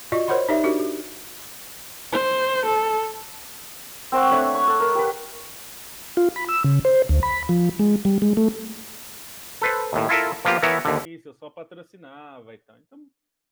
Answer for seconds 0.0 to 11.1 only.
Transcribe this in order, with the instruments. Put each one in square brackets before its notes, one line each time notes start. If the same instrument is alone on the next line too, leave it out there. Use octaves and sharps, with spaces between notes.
[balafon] F4 F#4 D5 D#5
A#4 C5 C#5 F#5 B5 C6
D#4 G4 A#4 D5 E5
D4 F#4 G4 A#4
G4
[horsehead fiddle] C5
A4
[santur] C4 C5 F#5 C#6
A3 D4 B4 C#5
C#6
A4
A#4
G4 B4
[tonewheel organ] F4
B5
E6
C#3
C5
D2
B5
F3
G#3
G3
G#3
A3
[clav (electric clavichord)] A4 B4 C5
D#2 A2
E4 F4 A4 A#4 E5
F3 A#3 B3 F4 G4
E3 B3 A#4 C#5 E5
D#2 D3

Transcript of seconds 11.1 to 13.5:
isso, eu só patrocinava e tal. Então,